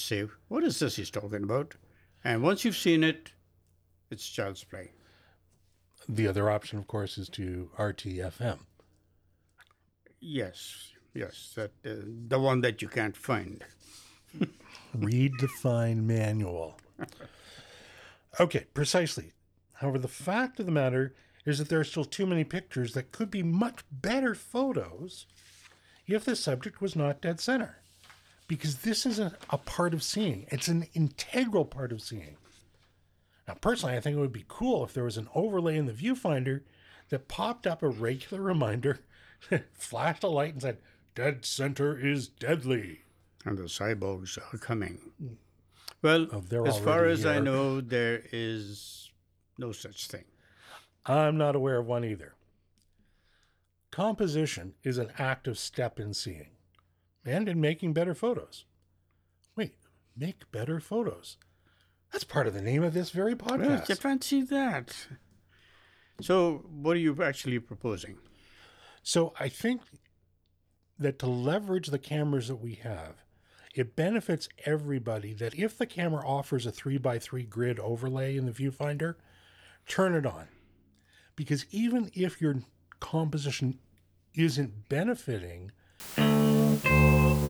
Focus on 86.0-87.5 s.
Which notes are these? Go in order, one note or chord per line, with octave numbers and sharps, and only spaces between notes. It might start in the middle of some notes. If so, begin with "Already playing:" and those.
D2 A3
D2 C5